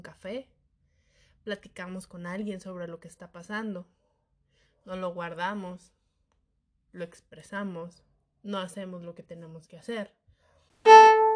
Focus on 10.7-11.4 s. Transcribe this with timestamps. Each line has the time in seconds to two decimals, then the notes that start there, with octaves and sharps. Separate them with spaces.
10.86 A4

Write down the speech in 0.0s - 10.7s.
café? platicamos con alguien sobre lo que está pasando. No lo guardamos, lo expresamos, no hacemos lo que tenemos que hacer.